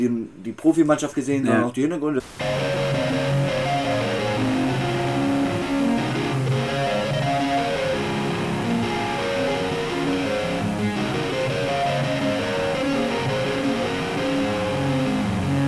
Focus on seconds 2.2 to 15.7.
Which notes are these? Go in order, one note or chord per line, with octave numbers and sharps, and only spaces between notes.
C#3 C5 D#5
F#3 A#4 C#5
C#3 A#4 C#5
C4 C5 D#5
C#3 A#4 C#5
F#3
C#3 C5 D#5
C#4 C#5 F5
A#2 C5 D#5
G#3 A#4 C#5
A#2 G#4 C5
C4 D#4
C3 F4
F#3 F#4
F4
C3
C#4
G#2
F#3
C#4
A#3
C3 D#4 F#4
D#3 F4 G#4
C3
A#4
A#3 G#4 C5
C#3 C#5 F5
G#3 C5 D#5
C#3 C#5
D#5
C#4 C#5 F5
F2 C#5 F5
D#3 A#4 C#5
F2 G#4 C5
G#3 F4 G#4
G#2
F3
G#2
A#3
G#2 F4 G#4
F#3
G#2 A#4 C#5
C4
G#4
F2 F#4 A#4
D#3 F#4 A#4
C#4 F4
F#3 A#4 C#5
G#2 G#4 C5
F3
G#2
G#3
C3 D#4 F#4
D#3 F#4 A#4
C3 G#4 C5
F#3 A#4 C#5
F2 C#5 F5
C#3 C5 D#5
C#4 C5 D#5
C#5
G#3 C5 D#5
G#2 A#4 C#5
D#3
C#4 C5
C#5
A#3 G#4 C5
C3 F#4 A#4
F#3 G#4 C5
C#4 G#4 C5
A#3 G#4 C5
C5
F2 F#4 A#4
D#3
C#4 G#4 C5
G#3
F#2
C#3
C4
G#3
F#2
C#3